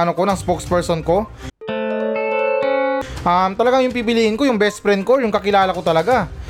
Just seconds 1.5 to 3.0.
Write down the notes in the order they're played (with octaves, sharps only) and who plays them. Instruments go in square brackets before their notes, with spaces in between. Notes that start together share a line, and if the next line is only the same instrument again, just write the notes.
[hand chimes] A4
[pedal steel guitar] A3 [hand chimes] C5
[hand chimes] D#5
C#5
[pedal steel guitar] A4
[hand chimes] C5
C#5
C5
[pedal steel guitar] C#4 [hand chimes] C5